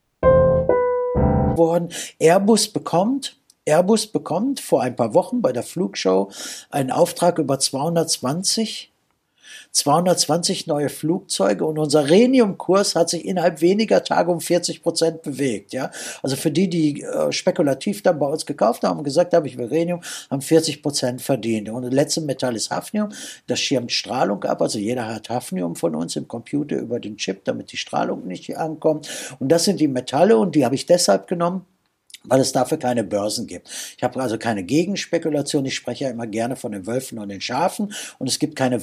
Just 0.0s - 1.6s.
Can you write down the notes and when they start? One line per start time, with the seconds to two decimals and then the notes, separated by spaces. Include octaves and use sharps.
0.23 F1 E2 C3 C5
0.69 B4
1.15 E1 D2 C3 G3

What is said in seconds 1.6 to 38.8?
worden. Airbus bekommt Airbus bekommt vor ein paar Wochen bei der Flugshow einen Auftrag über 220 220 neue Flugzeuge und unser Rhenium-Kurs hat sich innerhalb weniger Tage um 40 Prozent bewegt. Ja? Also für die, die äh, spekulativ dann bei uns gekauft haben und gesagt haben, ich will Rhenium, haben 40 Prozent verdient. Und das letzte Metall ist Hafnium, das schirmt Strahlung ab. Also jeder hat Hafnium von uns im Computer über den Chip, damit die Strahlung nicht ankommt. Und das sind die Metalle und die habe ich deshalb genommen, weil es dafür keine Börsen gibt. Ich habe also keine Gegenspekulation. Ich spreche ja immer gerne von den Wölfen und den Schafen und es gibt keine